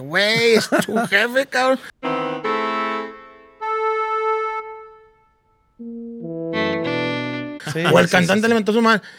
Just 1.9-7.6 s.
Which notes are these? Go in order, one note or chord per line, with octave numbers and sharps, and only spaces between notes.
D#3 E3 B3 C4
A3 C4 E4 G#4 A4
A4
A#3
E3
F#2 A3
B2 D4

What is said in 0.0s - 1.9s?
Güey, es tu jefe, cabrón.